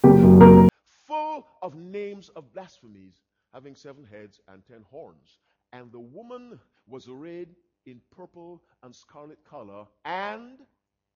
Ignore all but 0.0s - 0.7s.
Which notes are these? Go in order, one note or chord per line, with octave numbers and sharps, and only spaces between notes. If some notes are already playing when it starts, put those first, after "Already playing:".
F#1 G4
F#2
F#1 A#4